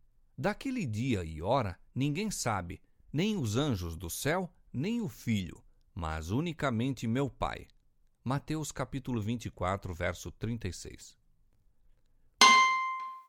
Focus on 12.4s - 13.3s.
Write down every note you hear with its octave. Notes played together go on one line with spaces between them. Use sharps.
C6